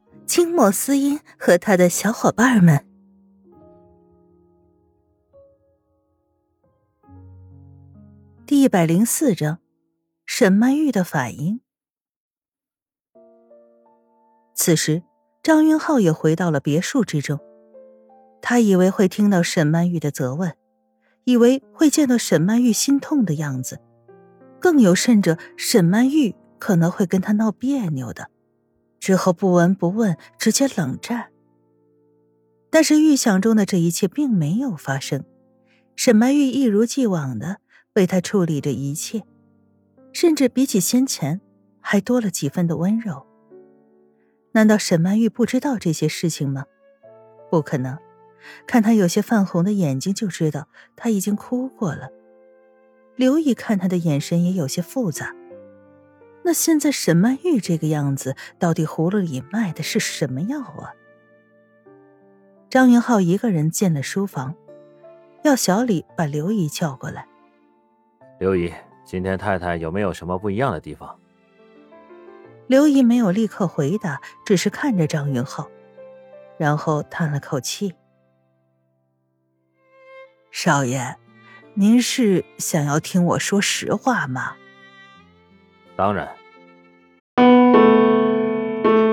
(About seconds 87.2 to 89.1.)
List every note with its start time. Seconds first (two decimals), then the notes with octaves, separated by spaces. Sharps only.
87.38 B3
87.74 A3
88.85 A3